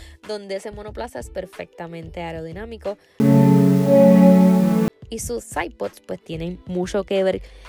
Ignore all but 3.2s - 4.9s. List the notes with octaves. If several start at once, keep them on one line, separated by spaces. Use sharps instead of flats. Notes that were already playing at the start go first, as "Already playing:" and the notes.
Already playing: C#3 F#3 A3
F#3 A3 C#4
E3 A3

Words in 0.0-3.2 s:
donde ese monoplaza es perfectamente aerodinámico